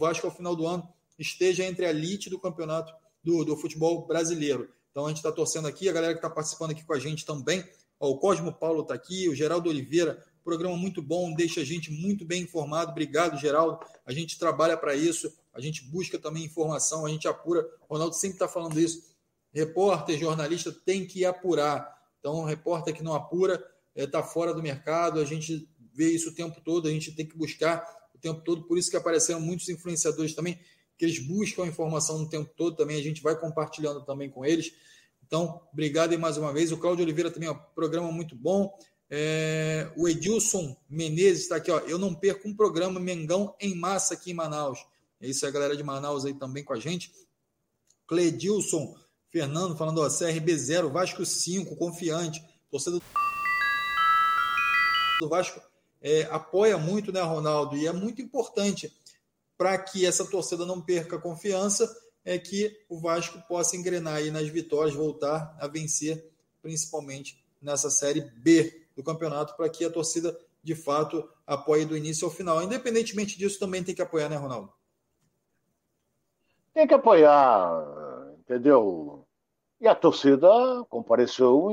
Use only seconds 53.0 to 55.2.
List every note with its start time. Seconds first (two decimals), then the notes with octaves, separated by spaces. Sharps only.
53.16 D6
53.45 B6
53.61 G#6
53.97 E6
54.38 F6
54.57 D#7
54.74 B6
54.94 F#7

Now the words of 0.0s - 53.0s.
Vasco ao final do ano esteja entre a elite do campeonato do, do futebol brasileiro. Então a gente está torcendo aqui, a galera que está participando aqui com a gente também. Ó, o Cosmo Paulo está aqui, o Geraldo Oliveira, programa muito bom, deixa a gente muito bem informado. Obrigado, Geraldo. A gente trabalha para isso, a gente busca também informação, a gente apura. O Ronaldo sempre está falando isso repórter, jornalista tem que apurar. Então, o repórter que não apura está é, fora do mercado, a gente vê isso o tempo todo, a gente tem que buscar o tempo todo, por isso que apareceram muitos influenciadores também, que eles buscam a informação o tempo todo também, a gente vai compartilhando também com eles. Então, obrigado aí mais uma vez. O Cláudio Oliveira também, ó, programa muito bom. É, o Edilson Menezes está aqui, ó. Eu não perco um programa Mengão em massa aqui em Manaus. É isso, a galera de Manaus aí também com a gente. Cledilson Fernando falando, ó, CRB 0, Vasco 5, confiante. Torcedor